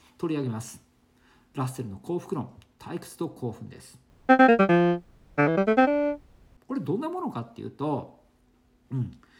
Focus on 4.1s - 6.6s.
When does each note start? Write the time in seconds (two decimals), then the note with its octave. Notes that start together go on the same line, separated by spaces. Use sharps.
4.29 C4
4.39 C4
4.49 A#3
4.59 G3
4.69 F3
5.38 D3
5.48 E3
5.57 G3
5.67 A3
5.77 C4
5.87 D4